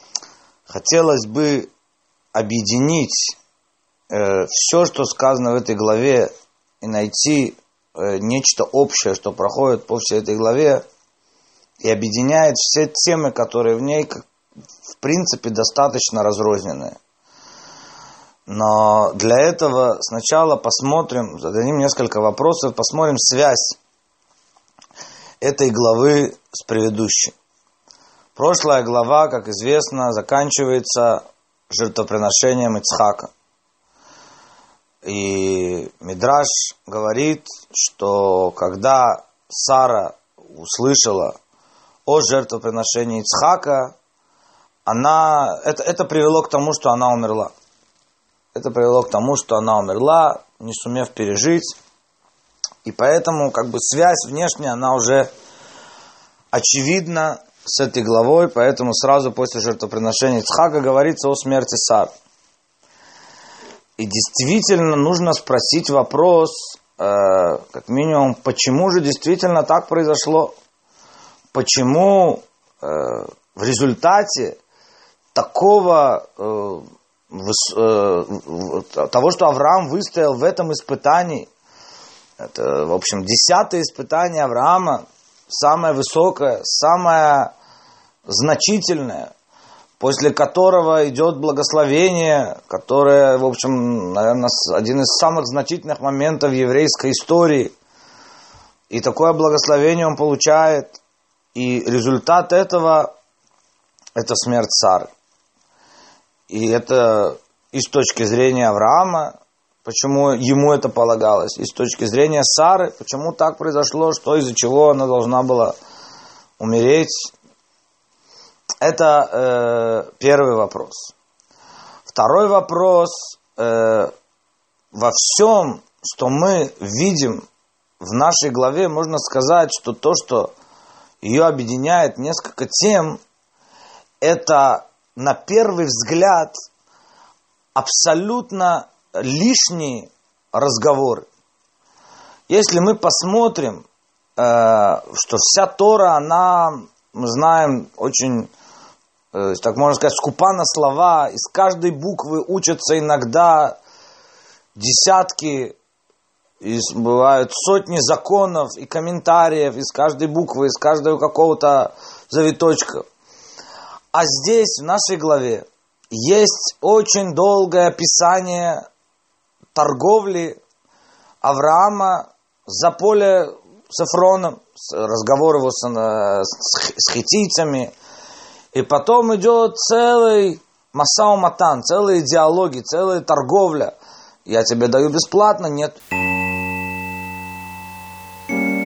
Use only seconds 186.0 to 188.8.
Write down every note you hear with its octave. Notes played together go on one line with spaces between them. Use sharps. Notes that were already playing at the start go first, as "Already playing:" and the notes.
F#2 A5 B6 E7
G3 A#3 C#4 C#7